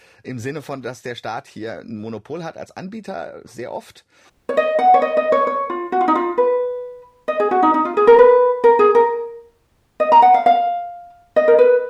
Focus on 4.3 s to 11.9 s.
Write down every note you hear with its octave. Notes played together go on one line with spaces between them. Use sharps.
C#5
D#5
F#5
C#5
D#5
D#5
C#5
C#5
F4
F#4
F4
D#4
F4
B4
D#5
G#4
F#4
D#4
D#4
F4
G#4
A#4
B4
A#4
G#4
A#4
D#5
A#5
F#5
F5
F5
D#5
A#4
B4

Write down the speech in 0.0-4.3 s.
Im Sinne von, dass der Staat hier ein Monopol hat als Anbieter sehr oft